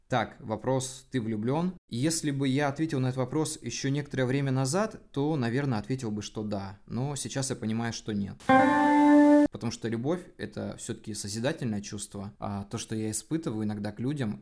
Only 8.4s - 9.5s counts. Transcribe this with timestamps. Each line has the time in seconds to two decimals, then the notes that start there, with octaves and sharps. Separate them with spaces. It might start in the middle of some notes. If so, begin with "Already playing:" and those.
8.49 C4
8.59 D4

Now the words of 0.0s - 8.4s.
Так, вопрос «ты влюблен?» Если бы я ответил на этот вопрос еще некоторое время назад, то, наверное, ответил бы, что да. Но сейчас я понимаю, что нет.